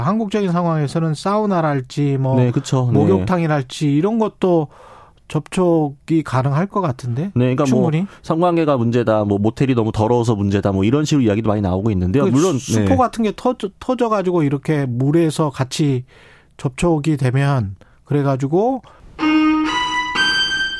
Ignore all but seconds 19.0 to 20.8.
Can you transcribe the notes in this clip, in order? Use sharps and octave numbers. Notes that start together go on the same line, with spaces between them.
D#4
B5
G6